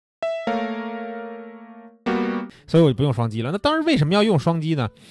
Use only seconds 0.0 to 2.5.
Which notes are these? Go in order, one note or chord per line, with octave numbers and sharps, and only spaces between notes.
E5
A3 A#3 A#4 C#5 F5
G3 A#3 B3 F#4 G4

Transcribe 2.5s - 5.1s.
所以我就不用双击了。那当时为什么要用双击呢？